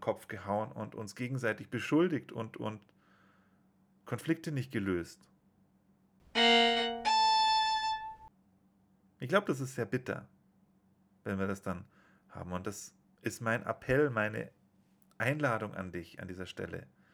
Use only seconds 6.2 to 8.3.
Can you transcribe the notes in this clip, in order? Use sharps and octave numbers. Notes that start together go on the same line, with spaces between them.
A#3 F#5
A5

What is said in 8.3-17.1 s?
Ich glaube, das ist sehr bitter, wenn wir das dann haben. Und das ist mein Appell, meine Einladung an dich an dieser Stelle.